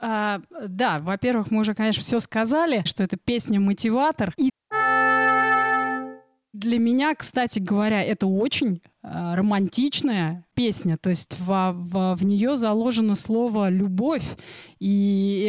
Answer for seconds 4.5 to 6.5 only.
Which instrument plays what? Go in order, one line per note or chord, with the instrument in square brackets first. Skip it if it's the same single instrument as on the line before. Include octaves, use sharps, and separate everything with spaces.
[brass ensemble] C3 C4 G5 [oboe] A4